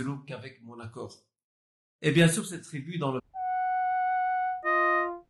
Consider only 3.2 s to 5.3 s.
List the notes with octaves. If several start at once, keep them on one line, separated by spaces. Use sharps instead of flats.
F#5
F4 D#5